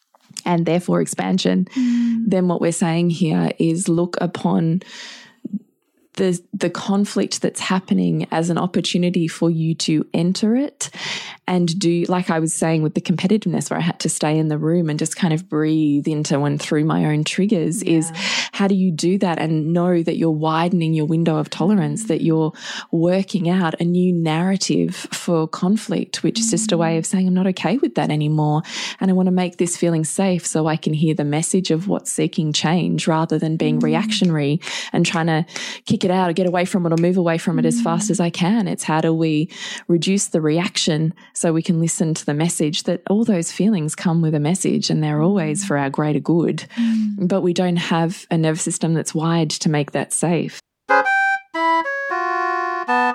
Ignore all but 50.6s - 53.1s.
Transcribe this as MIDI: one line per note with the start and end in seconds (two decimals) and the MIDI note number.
50.89 51.00 61
50.89 51.00 68
50.89 51.00 71
50.89 51.00 72
51.05 51.35 79
51.55 51.80 64
51.55 51.80 83
51.85 52.09 73
52.10 52.83 65
52.10 52.83 66
52.88 53.10 59
52.88 53.10 81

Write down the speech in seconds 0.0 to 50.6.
and therefore expansion, mm. then what we're saying here is look upon the the conflict that's happening as an opportunity for you to enter it and do like I was saying with the competitiveness where I had to stay in the room and just kind of breathe into and through my own triggers yeah. is how do you do that and know that you're widening your window of tolerance that you're working out a new narrative for conflict which is just a way of saying I'm not okay with that anymore and I want to make this feeling safe so I can hear the message of what's seeking change rather than being mm. reactionary and trying to kick it out or get away from it or move away from it as fast as I can it's how do we reduce the reaction so we can listen to the message that all those feelings come with a message and they're always for our greater good. Mm. But we don't have a nervous system that's wired to make that safe.